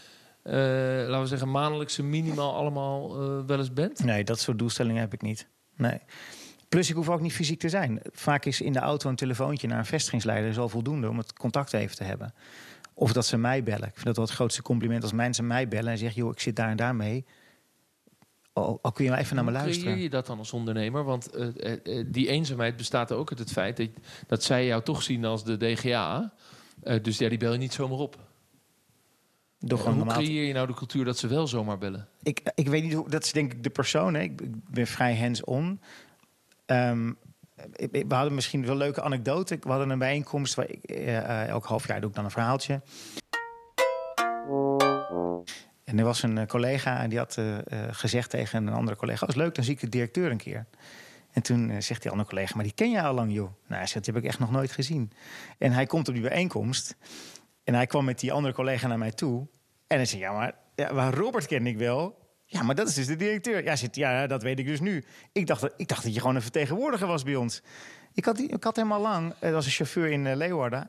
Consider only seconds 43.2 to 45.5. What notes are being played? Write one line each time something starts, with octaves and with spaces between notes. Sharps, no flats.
A#4
B4 C5 E5
A#3 F4
C#3
C#5 D5 G5
F2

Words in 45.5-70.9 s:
En er was een eh, collega en die had eh, eh, gezegd tegen een andere collega: Als leuk, dan zie ik de directeur een keer. En toen zegt die andere collega: Maar die ken je al lang, joh. Nou, hij heb ik echt nog nooit gezien. En hij komt op die bijeenkomst. En hij kwam met die andere collega naar mij toe. En hij zei: Ja, maar, ja, Robert ken ik wel. Ja, maar dat is dus de directeur. Ja, zit, ja, dat weet ik dus nu. Ik dacht, dat- ik dacht dat je gewoon een vertegenwoordiger was bij ons. Ik had, ik had hem al lang, dat was een chauffeur in Leeuwarden.